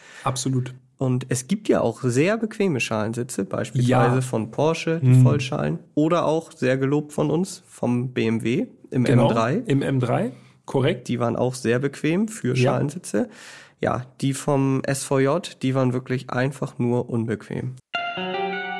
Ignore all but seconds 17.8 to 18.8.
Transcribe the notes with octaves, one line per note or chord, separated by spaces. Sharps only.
F5
F#3
G4
F#5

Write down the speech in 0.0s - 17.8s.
Absolut. Und es gibt ja auch sehr bequeme Schalensitze, beispielsweise Ja. von Porsche, die Mhm. Vollschalen, oder auch sehr gelobt von uns vom BMW im Genau. M3. Im M3, korrekt. Die waren auch sehr bequem für. Schalensitze. Ja, die vom SVJ, die waren wirklich einfach nur unbequem.